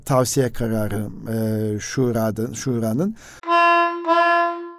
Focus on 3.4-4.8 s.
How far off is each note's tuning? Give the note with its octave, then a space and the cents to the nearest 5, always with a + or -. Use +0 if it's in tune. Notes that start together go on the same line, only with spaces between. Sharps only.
F4 -35
F4 -35